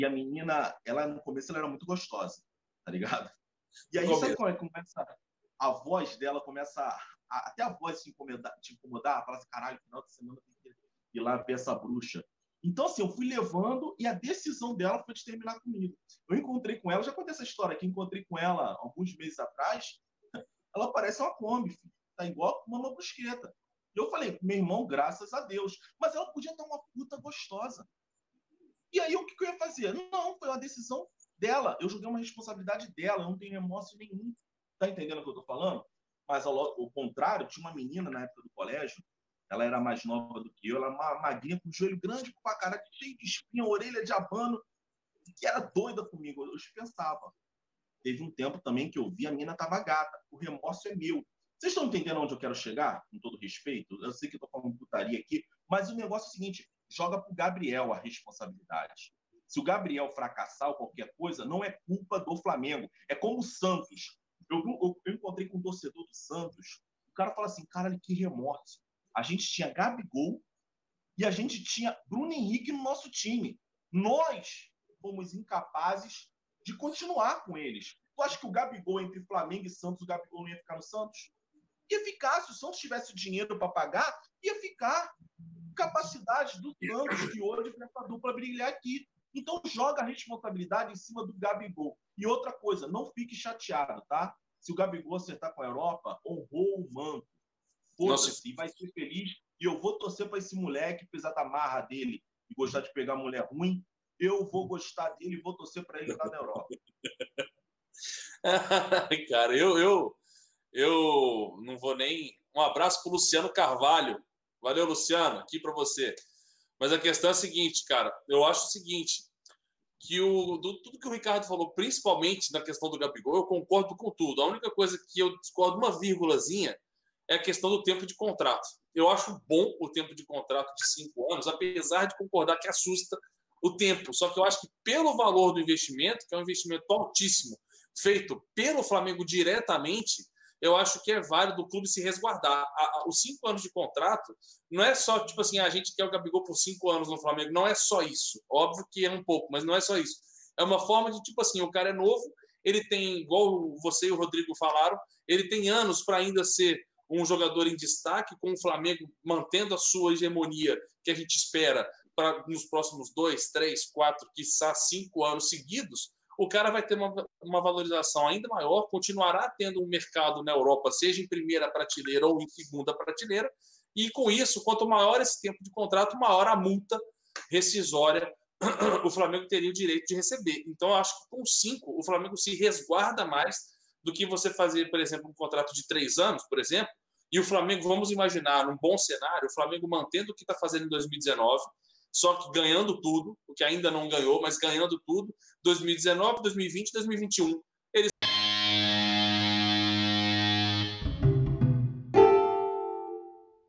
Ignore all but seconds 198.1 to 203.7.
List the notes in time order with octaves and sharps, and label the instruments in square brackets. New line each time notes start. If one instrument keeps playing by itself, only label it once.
[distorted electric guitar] G#2 C6
[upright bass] E3 C#4
C3 E4
E4
B2
[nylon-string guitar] F4 G4 A4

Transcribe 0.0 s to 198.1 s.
a menina, ela no começo ela era muito gostosa, tá ligado? E aí, sabe como é que começa? A voz dela começa a, até a voz te incomodar, te incomodar, fala assim, caralho, final de semana tem que ir lá ver essa bruxa. Então, assim, eu fui levando e a decisão dela foi de terminar comigo. Eu encontrei com ela, já contei essa história aqui, encontrei com ela alguns meses atrás. Ela parece uma Kombi, filho. tá igual uma brusqueta. E eu falei, meu irmão, graças a Deus. Mas ela podia estar uma puta gostosa. E aí, o que, que eu ia fazer? Não, foi uma decisão dela. Eu joguei uma responsabilidade dela, eu não tenho remorso nenhum. Tá entendendo o que eu tô falando? Mas ao, ao contrário, tinha uma menina na época do colégio ela era mais nova do que eu, ela era uma magrinha com o joelho grande pra caralho, cheio de espinha, orelha de abano, que era doida comigo, eu dispensava. Teve um tempo também que eu vi a mina tava gata, o remorso é meu. Vocês estão entendendo onde eu quero chegar? Com todo respeito, eu sei que eu tô falando putaria aqui, mas o negócio é o seguinte: joga pro Gabriel a responsabilidade. Se o Gabriel fracassar ou qualquer coisa, não é culpa do Flamengo. É como o Santos. Eu, eu, eu encontrei com um torcedor do Santos. O cara fala assim: cara, que remorso a gente tinha Gabigol e a gente tinha Bruno Henrique no nosso time. Nós fomos incapazes de continuar com eles. Tu acha que o Gabigol entre Flamengo e Santos, o Gabigol não ia ficar no Santos? Ia ficar, se o Santos tivesse dinheiro para pagar, ia ficar. Capacidade do Santos de hoje para essa dupla brilhar aqui. Então joga a responsabilidade em cima do Gabigol. E outra coisa, não fique chateado, tá? Se o Gabigol acertar com a Europa, honrou o manto. Foda-se, e vai ser feliz. E eu vou torcer para esse moleque, apesar da marra dele e gostar de pegar mulher ruim, eu vou gostar dele e vou torcer para ele estar na Europa. Cara, eu, eu, eu não vou nem. Um abraço para Luciano Carvalho. Valeu, Luciano, aqui para você. Mas a questão é a seguinte, cara. Eu acho o seguinte: que o, do, tudo que o Ricardo falou, principalmente na questão do Gabigol, eu concordo com tudo. A única coisa que eu discordo uma vírgulazinha é a questão do tempo de contrato. Eu acho bom o tempo de contrato de cinco anos, apesar de concordar que assusta o tempo. Só que eu acho que pelo valor do investimento, que é um investimento altíssimo, feito pelo Flamengo diretamente, eu acho que é válido o clube se resguardar. os cinco anos de contrato não é só, tipo assim, a gente quer o Gabigol por cinco anos no Flamengo. Não é só isso. Óbvio que é um pouco, mas não é só isso. É uma forma de, tipo assim, o cara é novo, ele tem, igual você e o Rodrigo falaram, ele tem anos para ainda ser um jogador em destaque, com o Flamengo mantendo a sua hegemonia que a gente espera para nos próximos dois, três, quatro, quiçá cinco anos seguidos, o cara vai ter uma, uma valorização ainda maior, continuará tendo um mercado na Europa, seja em primeira prateleira ou em segunda prateleira, e com isso, quanto maior esse tempo de contrato, maior a multa rescisória o Flamengo teria o direito de receber. Então, acho que com cinco, o Flamengo se resguarda mais do que você fazer, por exemplo, um contrato de três anos, por exemplo, e o Flamengo, vamos imaginar, num bom cenário, o Flamengo mantendo o que está fazendo em 2019, só que ganhando tudo, o que ainda não ganhou, mas ganhando tudo, 2019, 2020, 2021, ele